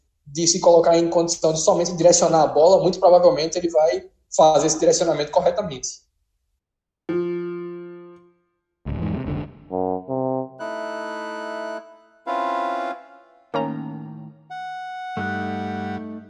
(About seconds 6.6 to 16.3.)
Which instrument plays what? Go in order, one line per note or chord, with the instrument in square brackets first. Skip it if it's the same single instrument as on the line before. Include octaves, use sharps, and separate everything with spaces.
[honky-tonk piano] F3
[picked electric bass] D1 C#2
E2 G#2
C3 G3
F1 C#2 D3
[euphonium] F#2
C3
[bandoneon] A3 D#4 E4 F#6
C4 C#4 E4 F4 B4 F5
[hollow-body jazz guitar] A2 D#3 [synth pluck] A#3 C#4 A#5
[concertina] F#5
[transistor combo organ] G2 G3 [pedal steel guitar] A3 D#4 F#6